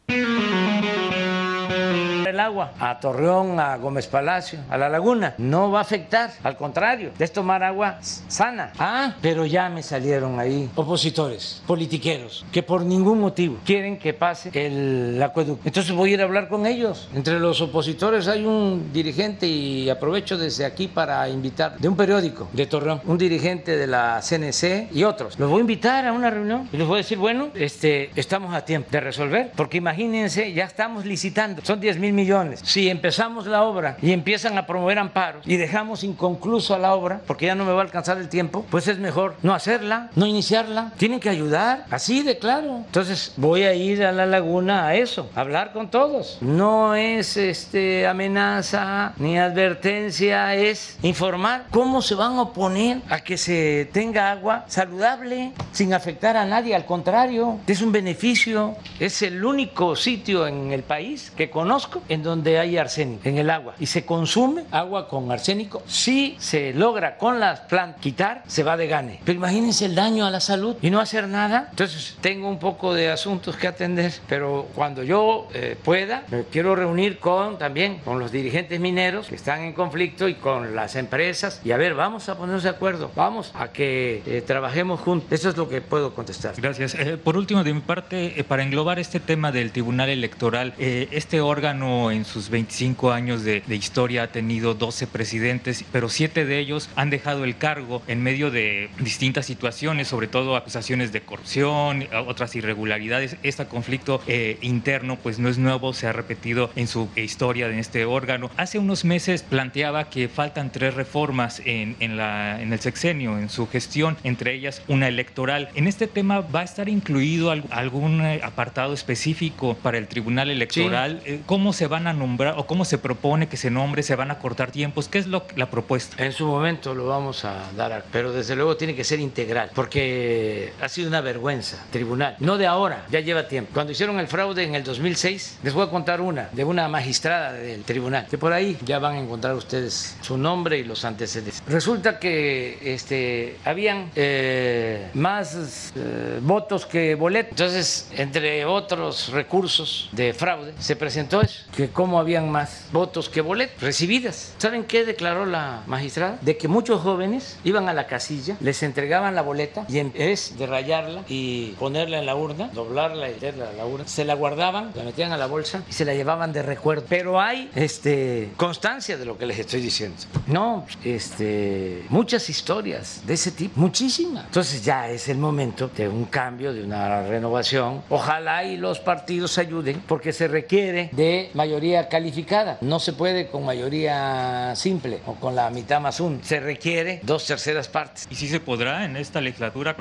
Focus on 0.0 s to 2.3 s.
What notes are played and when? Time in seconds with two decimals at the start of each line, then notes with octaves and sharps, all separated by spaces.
0.09 B3
0.24 A#3
0.38 G#3
0.53 F#3
0.67 G#3
0.82 G#3
0.97 F#3
1.11 F#3
1.70 F#3
1.91 F3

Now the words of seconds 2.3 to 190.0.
el agua a Torreón, a Gómez Palacio, a la laguna. No va a afectar, al contrario, es tomar agua sana. Ah, pero ya me salieron ahí opositores, politiqueros, que por ningún motivo quieren que pase el acueducto. Entonces voy a ir a hablar con ellos. Entre los opositores hay un dirigente y aprovecho desde aquí para invitar de un periódico de Torreón, un dirigente de la CNC y otros. Los voy a invitar a una reunión y les voy a decir, bueno, este, estamos a tiempo de resolver, porque imagínense, ya estamos licitando, son 10 mil millones. Si empezamos la obra y empiezan a promover amparos y dejamos inconcluso la obra, porque ya no me va a alcanzar el tiempo, pues es mejor no hacerla, no iniciarla. Tienen que ayudar, así de claro. Entonces voy a ir a la laguna a eso, a hablar con todos. No es este amenaza ni advertencia, es informar cómo se van a oponer a que se tenga agua saludable sin afectar a nadie, al contrario, es un beneficio, es el único sitio en el país que conozco en donde hay arsénico en el agua y se consume agua con arsénico. Si se logra con las plantas quitar, se va de gane. Pero imagínense el daño a la salud y no hacer nada. Entonces tengo un poco de asuntos que atender, pero cuando yo eh, pueda, me quiero reunir con también con los dirigentes mineros que están en conflicto y con las empresas y a ver, vamos a ponernos de acuerdo, vamos a que eh, trabajemos juntos. Eso es lo que puedo contestar. Gracias. Eh, por último, de mi parte, para englobar este tema del Tribunal Electoral, este órgano en sus 25 años de, historia ha tenido 12 presidentes, pero siete de ellos han dejado el cargo en medio de distintas situaciones, sobre todo acusaciones de corrupción, otras irregularidades. Este conflicto eh, interno pues no es nuevo, se ha repetido en su historia en este órgano. Hace unos meses planteaba que faltan tres reformas en, la, en el sexenio, en su gestión, entre ellas una electoral. En este tema va a estar incluido algún eh, apartado específico para el Tribunal Electoral. Eh, ¿Cómo se van a nombrar o cómo se propone que se nombre? ¿Se van a cortar tiempos? ¿Qué es lo, la propuesta? En su momento lo vamos a dar, pero desde luego tiene que ser integral, porque ha sido una vergüenza, tribunal. No de ahora, ya lleva tiempo. Cuando hicieron el fraude en el 2006, les voy a contar una, de una magistrada del tribunal, que por ahí ya van a encontrar ustedes su nombre y los antecedentes. Resulta que este, habían eh, más eh, votos que boletos. Entonces, entre otros recursos de fraude, se presentó eso, que como habían más votos que boletos recibidas. ¿Saben qué declaró la magistrada? De que muchos jóvenes iban a la casilla, les entregaban la boleta y en vez de rayarla y ponerla en la urna, doblarla y meterla a la urna, se la guardaban, la metían a la bolsa y se la llevaban de recuerdo. Pero hay este, constancia de lo que les estoy diciendo. No, este, muchas historias de ese tipo, muchísimas. Entonces ya es el momento de un cambio, de una renovación. Ojalá y los partidos ayuden porque se requiere de mayoría calificada. No se puede con mayoría simple o con la mitad más un. Se requiere dos terceras partes. ¿Y si se podrá en esta legislatura?